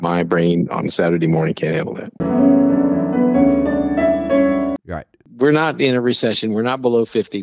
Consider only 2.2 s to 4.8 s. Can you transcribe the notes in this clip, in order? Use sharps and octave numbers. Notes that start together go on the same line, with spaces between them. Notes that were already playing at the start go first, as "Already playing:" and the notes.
Already playing: F#2 E3 A3
B3
C#3 C#4
D3 D4
E3 E4
B3 B4
D2 C#3 E3 C#4 C#5
D4 D5
E4 E5
C#4 C#5